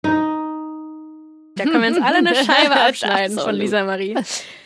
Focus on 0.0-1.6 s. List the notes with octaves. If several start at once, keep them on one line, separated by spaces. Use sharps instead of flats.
D#4